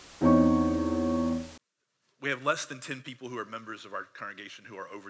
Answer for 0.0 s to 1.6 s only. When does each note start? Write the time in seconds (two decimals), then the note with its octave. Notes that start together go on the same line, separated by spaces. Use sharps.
0.21 E2 C4 D#4 C#5 C#6